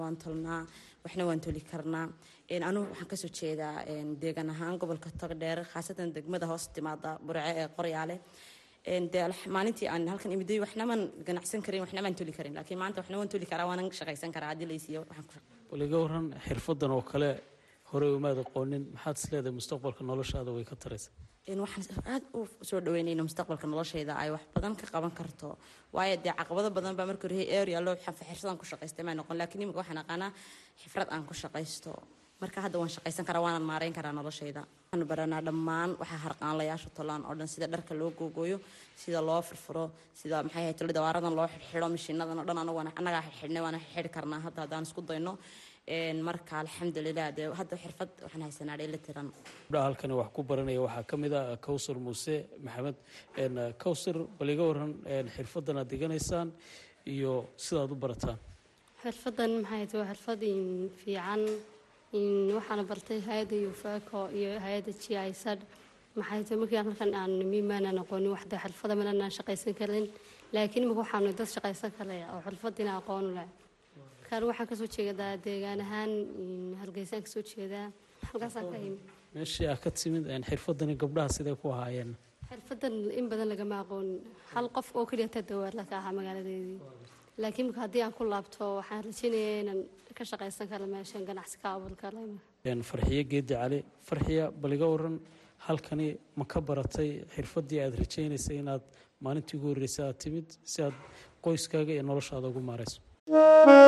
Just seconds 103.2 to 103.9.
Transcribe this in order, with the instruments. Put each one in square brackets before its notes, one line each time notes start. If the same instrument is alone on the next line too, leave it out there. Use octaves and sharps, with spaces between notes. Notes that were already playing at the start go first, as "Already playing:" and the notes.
[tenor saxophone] D#4
C#4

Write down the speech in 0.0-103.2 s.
waan tolnaa waxna waan toli karnaa. Anugu waxaan ka soo jeedaa deegan ahaan gobolka togdheer khaasatan degmada hoos timaada burce ee qoryaale maalintii aan halkan imiday waxnamaan ganacsan karin waxnamaan toli karin. Laakiin maanta waxna waan toli karaa waanan shaqaysan karaa. Haddii laysiiyo bal iga waran xirfadan oo kale horey umaad aqoonin maxaad is leedahay mustaqbalka noloshaada way ka taraysa waxaan aada u soo dhaweynayna mustaqbalka noloshayda ay wax badan ka qaban karto. Waayo dee caqabado badan baa marka hore area loo xirsadaan ku shaqaystay maa noqon. Laakiin imika waxaan aqaanaa xifrad aan ku shaqaysto marka hadda waan shaqaysan karaa waanan maareyn karaa noloshayda. Waxaanu baranaa dhammaan waxaa harqaanlayaasha tolaan oo dhan sida dharka loo googooyo sida loo furfuro sida maxay ahayd tolida waaradan loo xidhxidho mishiinadan oo dhan anagu annagaa xidhnay waana xidhi karnaa hadda haddaan isku dayno. Marka alxamdulilah dee hadda xirfad waxaan haysanaa dheeli tiran. Gabdhaha halkani wax ku baranaya waxaa ka mid ah kawsar muuse maxamed. Kawsar bal iga waran xirfadan aad diganaysaan iyo sidaad u barataan. Xirfadan maxay tahay waa xirfad fiican waxaana bartay hay'adda yufaco iyo hay'adda g i sad. Maxay tahay markii halkan aan nimi maanaan aqoonin waxda xirfada mananaan shaqaysan karin laakiin imika waxaanu dad shaqaysan kale oo xirfadiina aqoon leh. Markaan waxaan ka soo jeedaa deegaan ahaan hargeysaan ka soo jeedaa halkaasaan ka yimi meeshii aa ka timid xirfadani gabdhaha siday ku ahaayeen? Xirfadan in badan lagama aqoonin hal qof oo keliya taa dawaarla ka ahaa magaaladeedii laakiin marka haddii aan ku laabto waxaan rajeynayaa inaan ka shaqaysan karo meeshan ganacsi ka abuur karo farxiyo geedi cali. Farxiya bal iga waran halkani ma ka baratay. Xirfadii aad rajaynaysay inaad maalintii ugu horreysay aad timid si aad qoyskaaga iyo noloshaada ugu maarayso